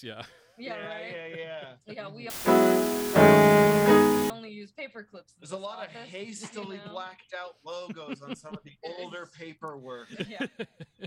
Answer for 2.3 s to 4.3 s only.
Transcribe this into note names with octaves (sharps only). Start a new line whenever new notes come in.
F#3 G#3 B3 E4
D#3 F#3 G#3 A3 C#4
G#3 B3 D#4 G#4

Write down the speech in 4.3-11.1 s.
only use paper clips. There's a this lot of hastily you know? blacked out logos on some of the older paperwork. Yeah.